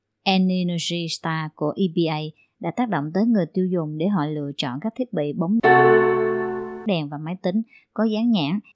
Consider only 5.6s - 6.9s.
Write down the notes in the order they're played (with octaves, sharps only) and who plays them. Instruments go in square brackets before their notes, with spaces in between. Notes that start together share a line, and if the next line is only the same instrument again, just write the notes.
[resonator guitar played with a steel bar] C3 A3 F#4 A4 F#5